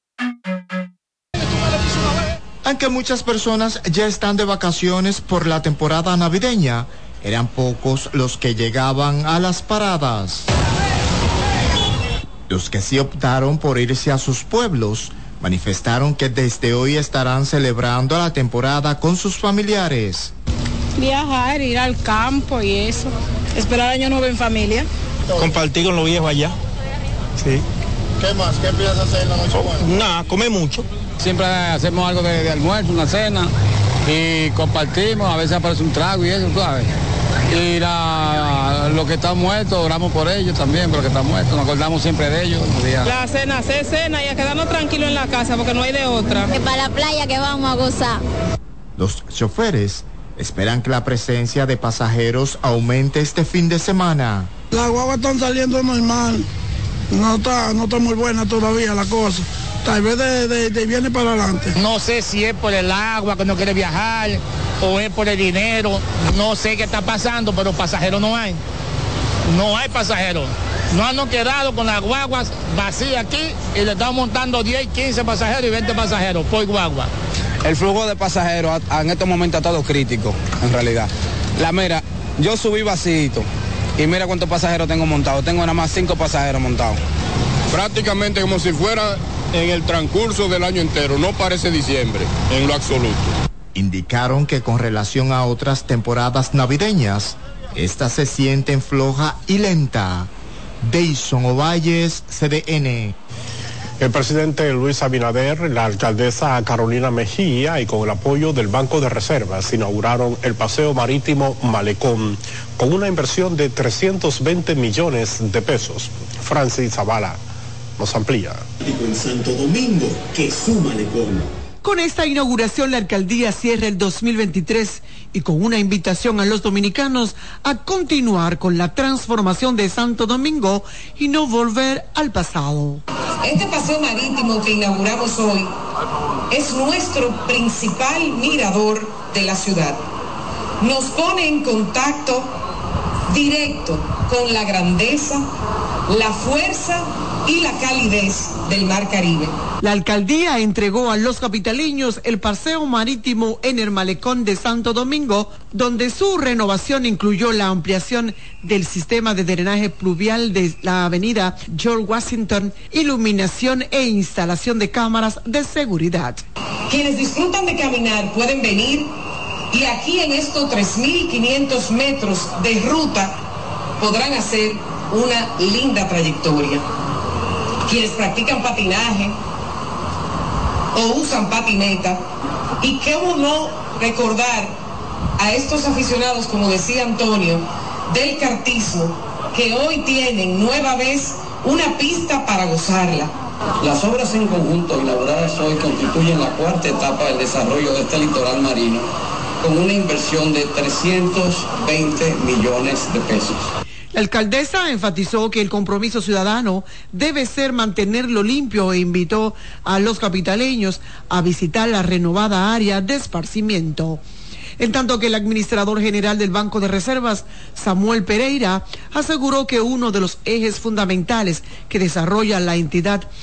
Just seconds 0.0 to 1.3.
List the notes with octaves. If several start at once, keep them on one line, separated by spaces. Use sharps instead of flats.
B3
F#3
F#3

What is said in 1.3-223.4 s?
Aunque muchas personas ya están de vacaciones por la temporada navideña, eran pocos los que llegaban a las paradas. Los que sí optaron por irse a sus pueblos manifestaron que desde hoy estarán celebrando la temporada con sus familiares. Viajar, ir al campo y eso. Esperar año nuevo en familia. Compartir con los viejos allá. Sí. ¿Qué más? ¿Qué piensas hacer en la noche Nada, comer mucho. Siempre hacemos algo de, de almuerzo, una cena y compartimos, a veces aparece un trago y eso, tú ¿sabes? Y la, los que están muertos, oramos por ellos también, por los que están muertos, nos acordamos siempre de ellos. los días. La cena, hacer cena y a quedarnos tranquilos en la casa porque no hay de otra. Que para la playa que vamos a gozar. Los choferes esperan que la presencia de pasajeros aumente este fin de semana. Las guaguas están saliendo normal. No está, no está muy buena todavía la cosa. Tal vez de, de, de viene para adelante. No sé si es por el agua que no quiere viajar o es por el dinero. No sé qué está pasando, pero pasajeros no hay. No hay pasajeros. No han quedado con las guaguas vacías aquí y le estamos montando 10, 15 pasajeros y 20 pasajeros por guagua. El flujo de pasajeros en estos momentos ha estado crítico, en realidad. La mira, yo subí vacío y mira cuántos pasajeros tengo montados. Tengo nada más cinco pasajeros montados. Prácticamente como si fuera en el transcurso del año entero, no parece diciembre, en lo absoluto. Indicaron que con relación a otras temporadas navideñas, esta se sienten floja y lenta. Deison Ovalles, CDN. El presidente Luis Abinader, la alcaldesa Carolina Mejía y con el apoyo del Banco de Reservas inauguraron el paseo marítimo Malecón con una inversión de 320 millones de pesos. Francis Zavala nos amplía. Con esta inauguración la alcaldía cierra el 2023 y con una invitación a los dominicanos a continuar con la transformación de Santo Domingo y no volver al pasado. Este paseo marítimo que inauguramos hoy es nuestro principal mirador de la ciudad. Nos pone en contacto directo con la grandeza, la fuerza y la calidez del Mar Caribe. La alcaldía entregó a los capitaliños el paseo marítimo en el malecón de Santo Domingo, donde su renovación incluyó la ampliación del sistema de drenaje pluvial de la avenida George Washington, iluminación e instalación de cámaras de seguridad. Quienes disfrutan de caminar pueden venir y aquí en estos 3.500 metros de ruta podrán hacer una linda trayectoria. Quienes practican patinaje o usan patineta y cómo no recordar a estos aficionados, como decía Antonio, del cartismo, que hoy tienen nueva vez una pista para gozarla. Las obras en conjunto inauguradas hoy constituyen la cuarta etapa del desarrollo de este litoral marino con una inversión de 320 millones de pesos. La alcaldesa enfatizó que el compromiso ciudadano debe ser mantenerlo limpio e invitó a los capitaleños a visitar la renovada área de esparcimiento. En tanto que el administrador general del Banco de Reservas, Samuel Pereira, aseguró que uno de los ejes fundamentales que desarrolla la entidad